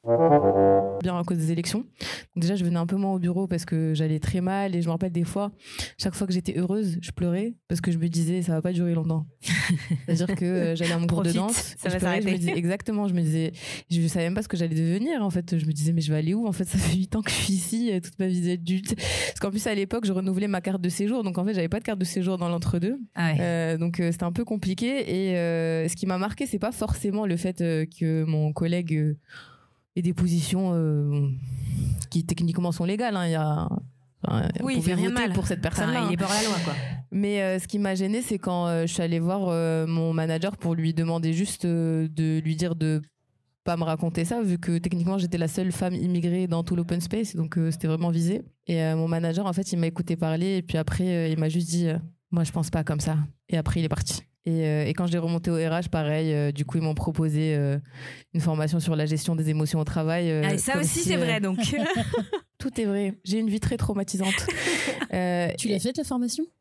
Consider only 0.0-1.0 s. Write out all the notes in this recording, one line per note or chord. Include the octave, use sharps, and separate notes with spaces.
A#2
E3
D3
G2
G2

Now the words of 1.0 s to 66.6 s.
bien à cause des élections. Donc déjà, je venais un peu moins au bureau parce que j'allais très mal et je me rappelle des fois, chaque fois que j'étais heureuse, je pleurais parce que je me disais ça va pas durer longtemps. C'est-à-dire que euh, j'allais à mon cours de danse, ça je va pleurais, je me s'arrêter. disais exactement, je me disais, je savais même pas ce que j'allais devenir en fait. Je me disais mais je vais aller où en fait? Ça fait huit ans que je suis ici, euh, toute ma vie d'adulte. Parce qu'en plus à l'époque, je renouvelais ma carte de séjour, donc en fait j'avais pas de carte de séjour dans l'entre-deux. Ah ouais. Euh, donc c'était un peu compliqué et euh, ce qui m'a marqué c'est pas forcément le fait euh, que mon collègue euh, ait des positions qui techniquement sont légales hein. il y a enfin, on Oui, il fait rien voter mal. pour cette personne Enfin, il est hors la loi, quoi. mais euh, ce qui m'a gêné c'est quand euh, je suis allée voir euh, mon manager pour lui demander juste de lui dire de pas me raconter ça vu que techniquement j'étais la seule femme immigrée dans tout l'open space donc c'était vraiment visé et mon manager en fait il m'a écouté parler et puis après il m'a juste dit moi je pense pas comme ça et après il est parti et, euh, et quand je l'ai remonté au RH pareil euh, du coup ils m'ont proposé euh, une formation sur la gestion des émotions au travail euh, Ah, et ça aussi, si, c'est euh, vrai, donc. tout est vrai j'ai une vie très traumatisante Euh, Tu l'as faite la formation?